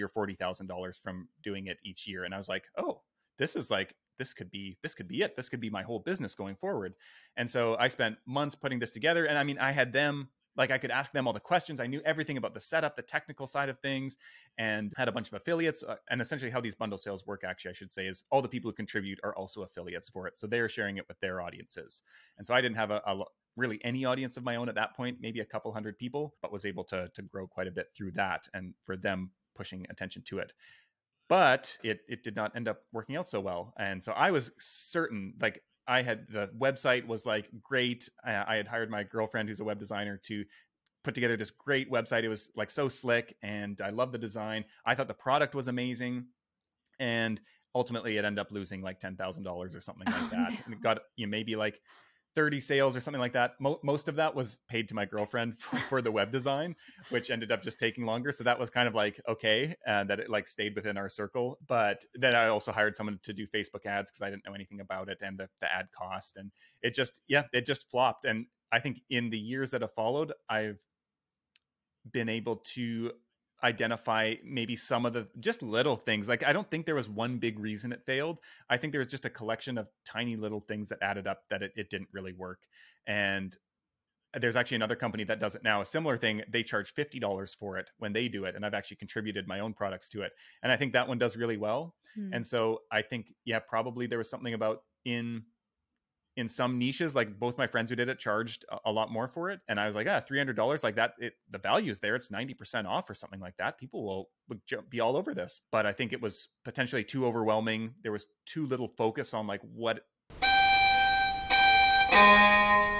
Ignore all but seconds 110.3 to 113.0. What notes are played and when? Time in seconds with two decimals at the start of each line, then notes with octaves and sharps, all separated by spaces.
110.42 G5
111.50 G5
112.11 G#3